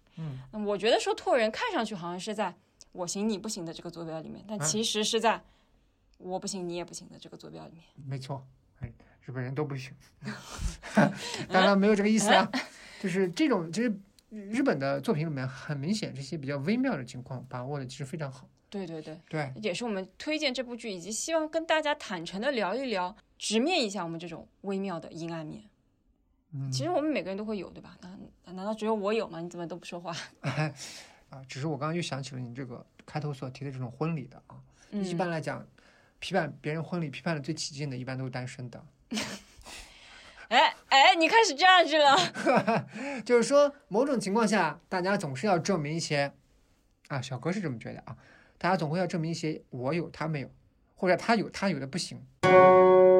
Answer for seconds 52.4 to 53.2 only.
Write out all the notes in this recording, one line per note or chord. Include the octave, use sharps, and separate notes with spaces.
F#3